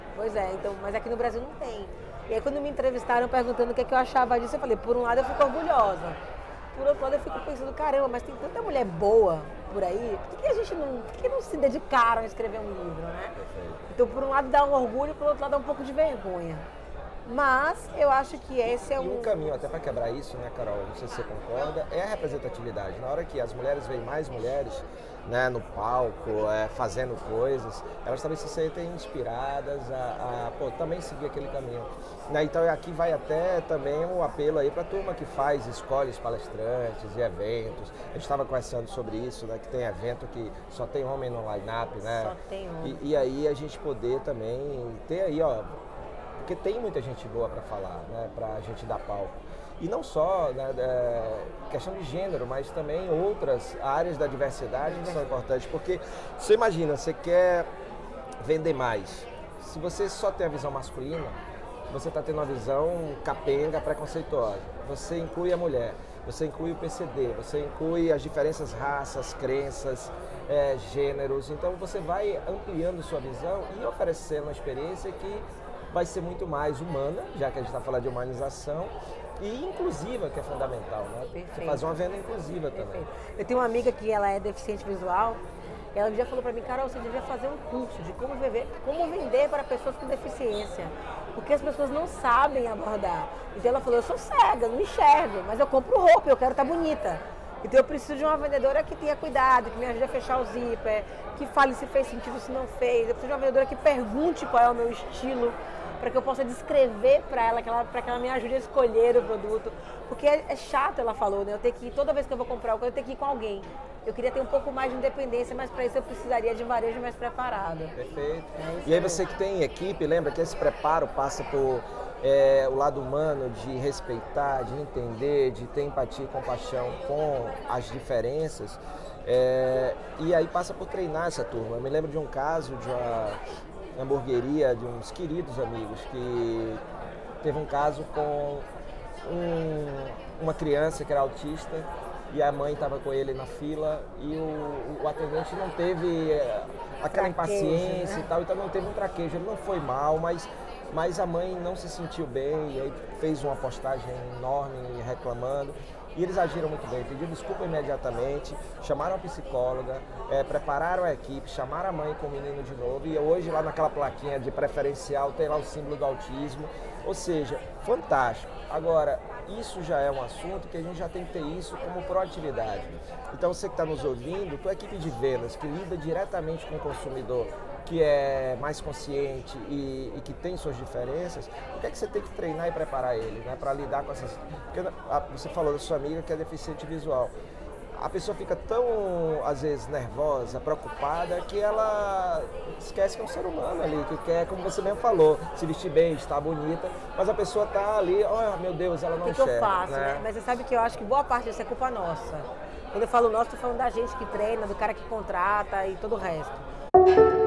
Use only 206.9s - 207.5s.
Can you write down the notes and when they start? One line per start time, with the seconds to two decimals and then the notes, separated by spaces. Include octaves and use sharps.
206.94 F#4
207.17 A4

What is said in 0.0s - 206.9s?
Pois é, então, mas aqui no Brasil não tem. E aí quando me entrevistaram perguntando o que, é que eu achava disso, eu falei, por um lado eu fico orgulhosa. Por outro lado eu fico pensando, caramba, mas tem tanta mulher boa por aí, por que, a gente não, por que, não se dedicaram a escrever um livro, né? Então, por um lado dá um orgulho, por outro lado dá um pouco de vergonha. Mas eu acho que esse é um... E um caminho até para quebrar isso, né, Carol? Não sei se você concorda, é a representatividade. Na hora que as mulheres veem mais mulheres né, no palco, é, fazendo coisas, elas também se sentem inspiradas a, a pô, também seguir aquele caminho. Né, então aqui vai até também o um apelo aí para a turma que faz, escolhe os palestrantes e eventos. A gente estava conversando sobre isso, né, que tem evento que só tem homem no line-up, né? Só tem homem. E, e aí a gente poder também ter aí, ó, porque tem muita gente boa para falar, né, para a gente dar palco. E não só né, é, questão de gênero, mas também outras áreas da diversidade que são importantes. Porque você imagina, você quer vender mais. Se você só tem a visão masculina, você está tendo uma visão capenga, preconceituosa. Você inclui a mulher. você inclui o PCD, você inclui as diferenças raças, crenças, é, gêneros. Então você vai ampliando sua visão e oferecendo uma experiência que vai ser muito mais humana, já que a gente está falando de humanização, e inclusiva, que é fundamental, né? Perfeito. Você fazer uma venda inclusiva Perfeito. também. Eu tenho uma amiga que ela é deficiente visual. Ela dia falou para mim, Carol, você devia fazer um curso de como vender, como vender para pessoas com deficiência. Porque as pessoas não sabem abordar. Então ela falou, eu sou cega, não enxergo, mas eu compro roupa, eu quero estar tá bonita. Então eu preciso de uma vendedora que tenha cuidado, que me ajude a fechar o zíper, que fale se fez sentido, se não fez. Eu preciso de uma vendedora que pergunte qual é o meu estilo para que eu possa descrever para ela, para que ela me ajude a escolher o produto. Porque é, é, chato, ela falou, né? Eu tenho que ir, toda vez que eu vou comprar algo, eu tenho que ir com alguém. Eu queria ter um pouco mais de independência, mas para isso eu precisaria de varejo mais preparado. Perfeito. É e aí você que tem equipe, lembra que esse preparo passa por é, o lado humano de respeitar, de entender, de ter empatia e compaixão com as diferenças. É, e aí passa por treinar essa turma. Eu me lembro de um caso de uma hamburgueria de uns queridos amigos que teve um caso com um, uma criança que era autista e a mãe estava com ele na fila e o, o atendente não teve eh, aquela traquejo, impaciência né? e tal, então não teve um traquejo. Ele não foi mal, mas, mas a mãe não se sentiu bem e aí fez uma postagem enorme reclamando. E eles agiram muito bem, pediram desculpa imediatamente, chamaram a psicóloga, é, prepararam a equipe, chamaram a mãe com o menino de novo e hoje lá naquela plaquinha de preferencial tem lá o símbolo do autismo. Ou seja, fantástico. Agora, isso já é um assunto que a gente já tem que ter isso como proatividade. Então você que está nos ouvindo, tua equipe de vendas que lida diretamente com o consumidor, que é mais consciente e, e, que tem suas diferenças, o que é que você tem que treinar e preparar ele, né, para lidar com essas. Porque a, você falou da sua amiga que é deficiente visual. A pessoa fica tão, às vezes, nervosa, preocupada, que ela esquece que é um ser humano ali, que quer, como você mesmo falou, se vestir bem, estar bonita, mas a pessoa está ali, oh meu Deus, ela não O que, que eu faço, né? né? Mas você sabe que eu acho que boa parte disso é culpa nossa. Quando eu falo nosso, estou falando da gente que treina, do cara que contrata e todo o resto